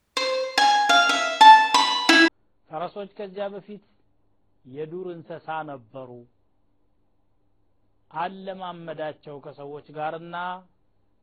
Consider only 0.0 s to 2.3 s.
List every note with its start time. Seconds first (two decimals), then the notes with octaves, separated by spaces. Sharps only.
0.17 C5
0.58 G#5
0.89 F5
1.09 E5
1.41 A5
1.74 B5
2.09 E4